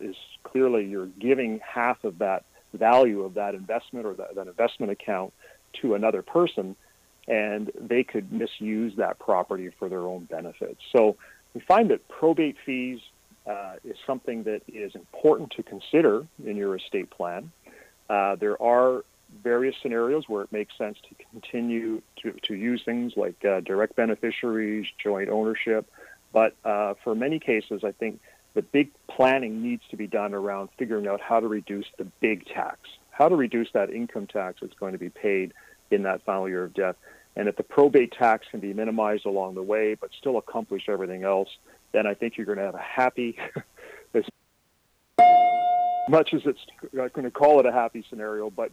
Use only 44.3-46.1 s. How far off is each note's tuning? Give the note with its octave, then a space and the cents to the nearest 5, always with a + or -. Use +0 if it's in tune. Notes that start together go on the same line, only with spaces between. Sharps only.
F5 +35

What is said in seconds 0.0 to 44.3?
is clearly you're giving half of that value of that investment or that, that investment account to another person and they could misuse that property for their own benefit. So we find that probate fees uh, is something that is important to consider in your estate plan. Uh, there are various scenarios where it makes sense to continue to, to use things like uh, direct beneficiaries, joint ownership, but uh, for many cases, I think the big planning needs to be done around figuring out how to reduce the big tax, how to reduce that income tax that's going to be paid in that final year of death. And if the probate tax can be minimized along the way, but still accomplish everything else, then I think you're going to have a happy, as